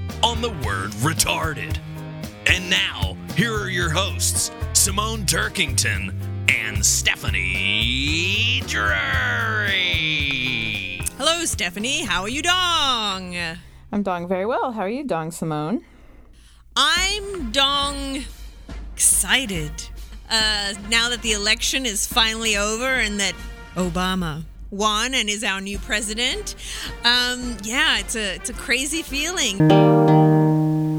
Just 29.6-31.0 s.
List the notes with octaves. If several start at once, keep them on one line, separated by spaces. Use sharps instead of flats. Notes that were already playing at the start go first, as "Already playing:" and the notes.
Already playing: D#3
G3 A#3
D#3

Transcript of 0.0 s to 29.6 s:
on the word retarded. And now, here are your hosts, Simone Turkington and Stephanie Drury. Hello, Stephanie. How are you, Dong? I'm Dong very well. How are you, Dong Simone? I'm Dong excited. Uh, now that the election is finally over and that Obama won and is our new president, um, yeah, it's a it's a crazy feeling.